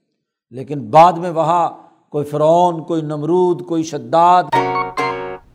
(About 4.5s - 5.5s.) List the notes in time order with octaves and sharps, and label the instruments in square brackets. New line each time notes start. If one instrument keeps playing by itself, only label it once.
[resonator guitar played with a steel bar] C3 F#3 C#4 F#4 A#4 [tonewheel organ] A#5
[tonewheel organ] C#6
[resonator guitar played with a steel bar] C3 F#3 C#4 F#4 A#4 [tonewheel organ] C6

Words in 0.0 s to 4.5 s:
لیکن بعد میں وہاں کوئی فرعون، کوئی نمرود، کوئی شداد،